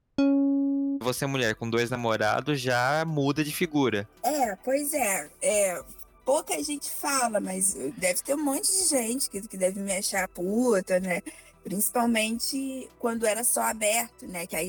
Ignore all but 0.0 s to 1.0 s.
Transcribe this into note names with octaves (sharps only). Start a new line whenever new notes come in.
C#4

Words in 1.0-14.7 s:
você, mulher com dois namorados, já muda de figura. É, pois é. É, pouca gente fala, mas deve ter um monte de gente que, que deve me achar puta, né? Principalmente quando era só aberto, né? Que aí